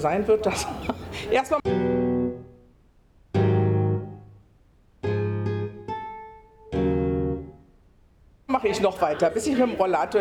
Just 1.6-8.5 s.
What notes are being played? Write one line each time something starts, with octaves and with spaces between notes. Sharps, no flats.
E2 B2 F#3 G4
G#2 D#3 F#3 G4
G#2 F3 G#4
G#4
A4
D#2 C#3 F#3